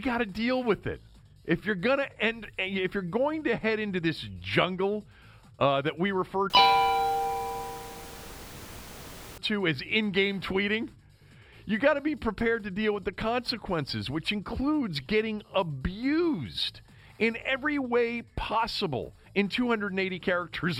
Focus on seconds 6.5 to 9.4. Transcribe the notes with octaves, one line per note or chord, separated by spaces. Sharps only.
A#4 G5 B5